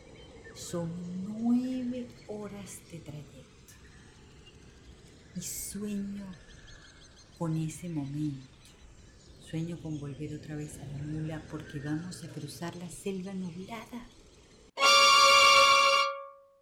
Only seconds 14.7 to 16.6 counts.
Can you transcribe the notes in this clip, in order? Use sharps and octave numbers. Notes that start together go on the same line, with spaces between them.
C#5 C#6 D6 F6